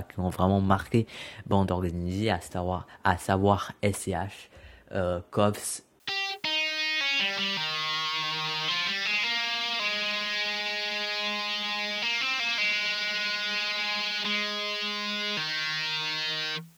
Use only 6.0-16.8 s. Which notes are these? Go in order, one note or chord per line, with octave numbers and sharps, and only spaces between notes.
G4
D#4
C#4
G3
G3
D#3
F3
G3
G#3
A#3
G#3
A#3
C4
A#3
G#3
G#3
D#3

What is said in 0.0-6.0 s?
qui ont vraiment marqué bande organisée, à savoir à savoir SCH, euh, Cops,